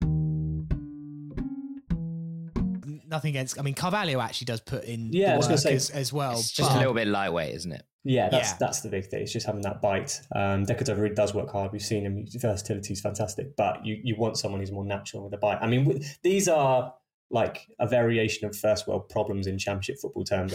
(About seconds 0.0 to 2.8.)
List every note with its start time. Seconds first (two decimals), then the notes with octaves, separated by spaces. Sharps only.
0.02 D#2
0.71 D3
1.37 C4 C#4
1.90 E3
2.56 F#3 A#3